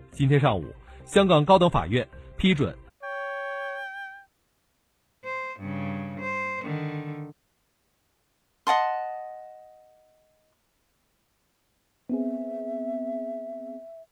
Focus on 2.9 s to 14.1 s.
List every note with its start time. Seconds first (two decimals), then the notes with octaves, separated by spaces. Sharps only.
3.03 C#5 G5
5.24 C5
5.60 G2 C#3
6.20 C5
6.64 D3 D#3
8.67 D#5 F#5 A5 C6
12.09 B3 C4 G#4 E5